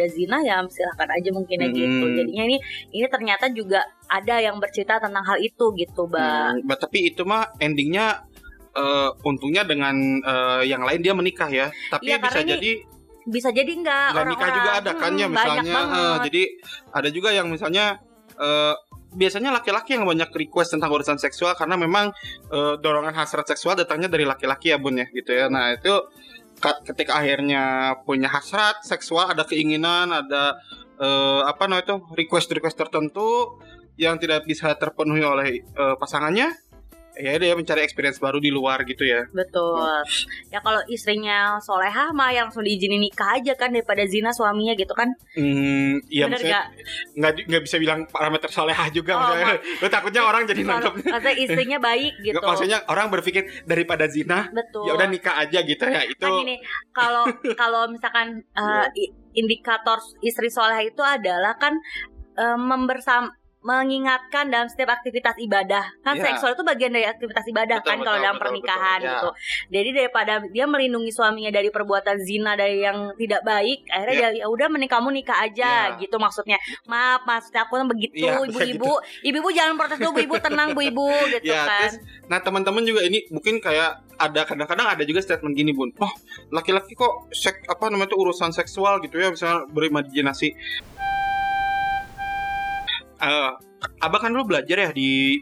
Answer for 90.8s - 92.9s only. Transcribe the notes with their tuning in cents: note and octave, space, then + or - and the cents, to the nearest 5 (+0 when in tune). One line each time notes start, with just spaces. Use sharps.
G5 +10
G5 +20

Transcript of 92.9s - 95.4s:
Eh abah kan dulu belajar ya di